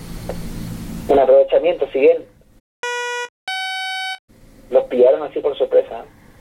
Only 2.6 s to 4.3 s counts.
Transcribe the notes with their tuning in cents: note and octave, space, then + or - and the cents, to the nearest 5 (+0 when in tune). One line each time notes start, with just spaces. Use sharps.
B4 -30
F#5 +40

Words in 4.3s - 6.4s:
los pillaron así por sorpresa,